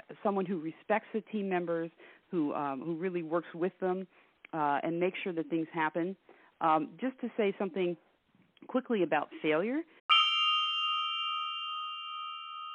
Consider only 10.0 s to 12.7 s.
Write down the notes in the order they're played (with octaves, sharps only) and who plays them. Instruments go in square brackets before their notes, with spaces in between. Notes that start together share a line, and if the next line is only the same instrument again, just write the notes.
[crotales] D#6 E6 D7 F7 G7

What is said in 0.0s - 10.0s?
someone who respects the team members, who um, who really works with them, uh, and makes sure that things happen. Um, just to say something quickly about failure,